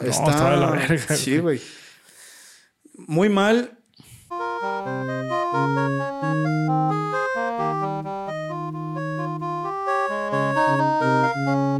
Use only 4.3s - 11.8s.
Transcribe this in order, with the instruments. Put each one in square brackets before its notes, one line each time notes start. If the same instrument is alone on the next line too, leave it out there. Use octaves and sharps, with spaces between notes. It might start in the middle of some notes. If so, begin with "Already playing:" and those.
Already playing: [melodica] F4
A#4
G3
[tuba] C3 [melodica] C5
[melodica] D#5
F4
[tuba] C#3 [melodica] A#4
[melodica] C#5
C#4
[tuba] D#3 [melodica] C#5
[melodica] F5
C4
G#4
C5
A#3
[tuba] D#3 [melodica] G4
[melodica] G3
G3
[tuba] D#3 [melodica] D#5
[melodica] F4
F4
C#5
F4
F4
G4
C#5
G#3
[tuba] C#3 [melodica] C#5
[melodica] D#4
[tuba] C#3
[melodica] D#4
[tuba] C3 [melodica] A#4
[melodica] F5
[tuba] C#3
[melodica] C#4